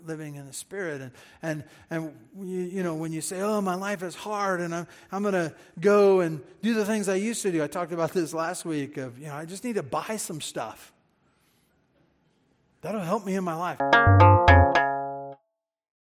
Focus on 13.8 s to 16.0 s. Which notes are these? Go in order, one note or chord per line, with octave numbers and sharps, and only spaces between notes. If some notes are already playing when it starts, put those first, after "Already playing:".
Already playing: C#3
A#3
G2
F3
F2 C#3
C#3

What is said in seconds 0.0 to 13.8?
Living in the Spirit. And, and, and you, you know, when you say, oh, my life is hard and I'm, I'm going to go and do the things I used to do. I talked about this last week of, you know, I just need to buy some stuff. That'll help me in my life.